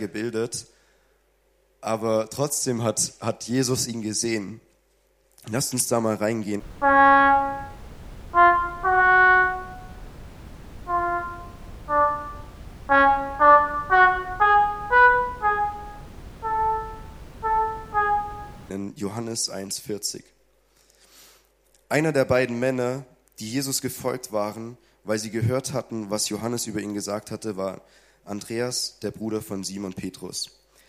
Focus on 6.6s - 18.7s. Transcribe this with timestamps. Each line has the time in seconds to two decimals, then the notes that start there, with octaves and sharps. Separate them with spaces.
6.83 C#4
8.35 F4
8.85 F#4
10.88 F4
11.89 D4
12.89 C#4
13.40 D4
13.91 F#4
14.40 G#4
14.91 B4
15.43 G#4
16.43 A4
17.44 A4
17.94 G#4